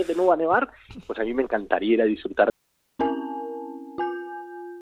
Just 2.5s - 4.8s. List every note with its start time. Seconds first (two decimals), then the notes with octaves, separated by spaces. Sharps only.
2.99 C4 C#4 E4 A#4 G#5 A5
3.98 F4 G#5 G6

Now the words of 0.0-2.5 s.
vez de nuevo a nevar, pues a mí me encantaría ir a disfrutar